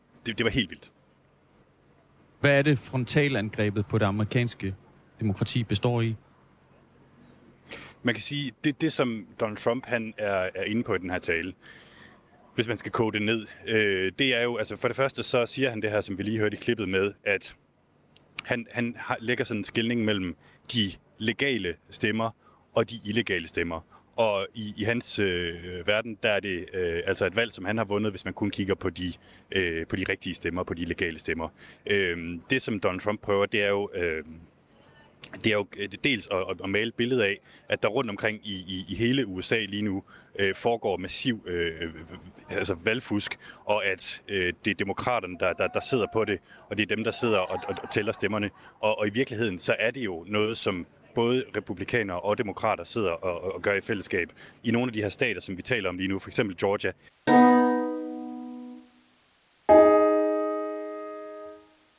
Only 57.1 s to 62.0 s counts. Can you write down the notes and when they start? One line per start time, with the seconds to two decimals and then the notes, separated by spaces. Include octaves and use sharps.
57.27 B3 D#4
59.69 D#4 G#4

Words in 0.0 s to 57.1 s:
det, det var helt vildt. Hvad er det frontalangrebet på det amerikanske demokrati består i? Man kan sige, det det, som Donald Trump han er, er inde på i den her tale, hvis man skal kode det ned, øh, det er jo, altså for det første så siger han det her, som vi lige hørte i klippet med, at han, han har, lægger sådan en skilning mellem de legale stemmer og de illegale stemmer. Og i, i hans øh, verden, der er det øh, altså et valg, som han har vundet, hvis man kun kigger på de, øh, på de rigtige stemmer, på de legale stemmer. Øh, det, som Donald Trump prøver, det er jo... Øh, det er jo øh, dels at, at male et billede af, at der rundt omkring i, i, i hele USA lige nu øh, foregår massiv øh, altså valgfusk, og at øh, det er demokraterne, der, der, der sidder på det, og det er dem, der sidder og, og, og tæller stemmerne. Og, og i virkeligheden, så er det jo noget, som både republikanere og demokrater sidder og, og gør i fællesskab. I nogle af de her stater, som vi taler om lige nu, for eksempel Georgia,